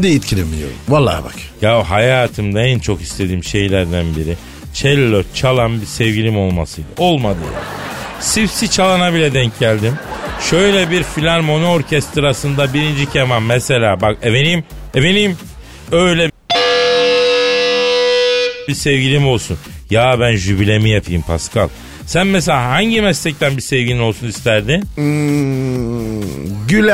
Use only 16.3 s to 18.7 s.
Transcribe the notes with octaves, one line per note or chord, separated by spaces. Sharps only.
B4 F5